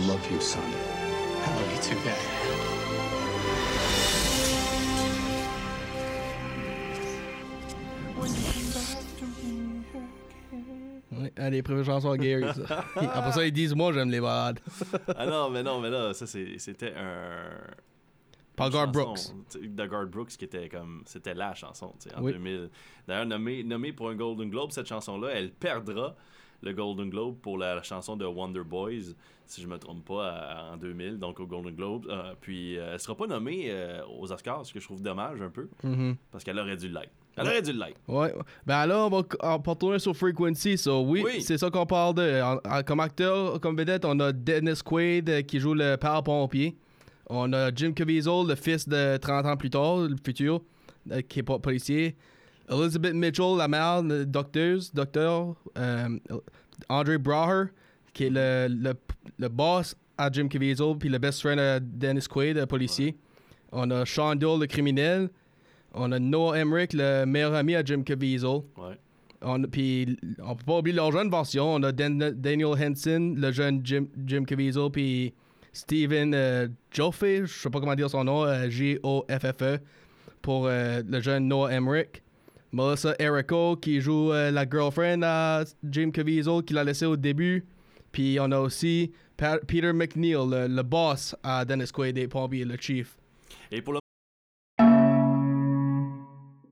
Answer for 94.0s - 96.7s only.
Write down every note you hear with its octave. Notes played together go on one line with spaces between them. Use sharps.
C#3 A#3 E5